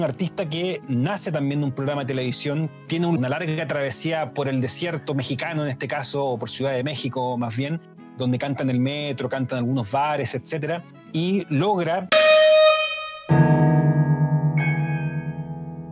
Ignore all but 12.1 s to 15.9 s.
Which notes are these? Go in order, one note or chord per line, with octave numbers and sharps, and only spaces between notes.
D#5
E2 D3 D#3 G#3
G#5 G6 C#7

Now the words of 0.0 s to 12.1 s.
artista que nace también de un programa de televisión, tiene una larga travesía por el desierto mexicano en este caso, o por Ciudad de México más bien, donde canta en el metro, canta en algunos bares, etc. Y logra